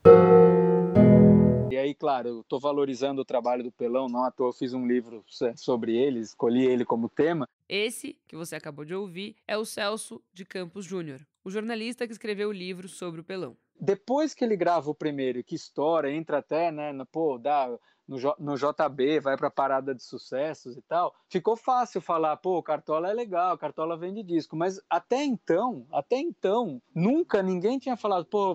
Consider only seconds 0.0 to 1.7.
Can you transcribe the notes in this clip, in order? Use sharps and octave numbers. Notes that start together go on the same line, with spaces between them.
F3 F#4 A#4 C5
E2 B2 G#3